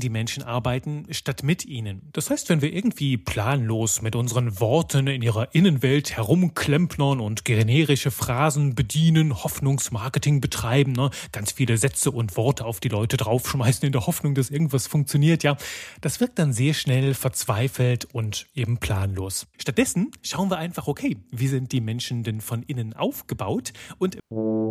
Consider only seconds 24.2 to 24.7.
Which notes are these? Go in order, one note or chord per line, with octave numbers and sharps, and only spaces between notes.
A2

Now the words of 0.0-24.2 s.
die Menschen arbeiten, statt mit ihnen. Das heißt, wenn wir irgendwie planlos mit unseren Worten in ihrer Innenwelt herumklempnern und generische Phrasen bedienen, Hoffnungsmarketing betreiben, ne, ganz viele Sätze und Worte auf die Leute draufschmeißen in der Hoffnung, dass irgendwas funktioniert, ja, das wirkt dann sehr schnell verzweifelt und eben planlos. Statt Stattdessen schauen wir einfach, okay, wie sind die Menschen denn von innen aufgebaut und